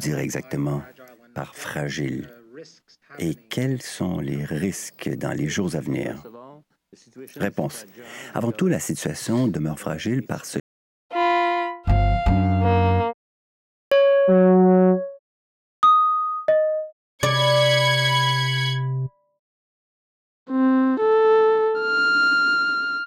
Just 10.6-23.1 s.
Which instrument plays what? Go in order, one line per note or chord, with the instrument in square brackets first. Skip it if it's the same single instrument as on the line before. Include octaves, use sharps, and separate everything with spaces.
[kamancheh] F4 B5
[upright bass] G1 F3 [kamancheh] F5
[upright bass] F#2 D4
[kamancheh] A#3
[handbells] C#5
[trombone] F#3
[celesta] D#6
D#5
[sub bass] C3 [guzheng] D5 [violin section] B5 G#6 C#7
[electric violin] C4
A4
F6